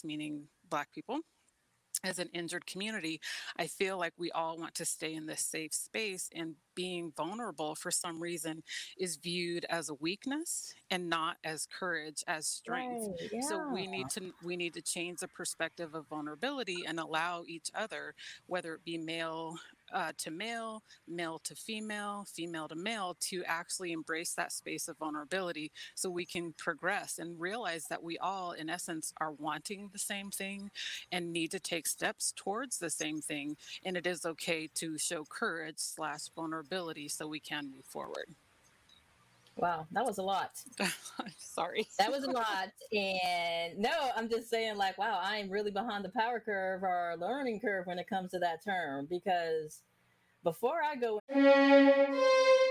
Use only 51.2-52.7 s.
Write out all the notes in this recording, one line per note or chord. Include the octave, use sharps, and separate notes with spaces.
C#4
C5